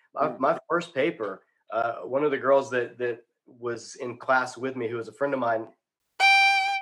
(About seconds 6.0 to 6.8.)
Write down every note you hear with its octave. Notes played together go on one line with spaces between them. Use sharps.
G5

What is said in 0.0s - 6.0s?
My, mm. my first paper, uh, one of the girls that, that was in class with me, who was a friend of mine,